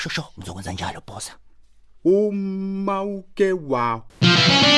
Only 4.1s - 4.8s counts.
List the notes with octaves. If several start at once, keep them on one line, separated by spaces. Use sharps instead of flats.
F3
E3
C#4
D4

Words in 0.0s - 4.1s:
sho sho ngizokwenza njalo phosa uma uke wa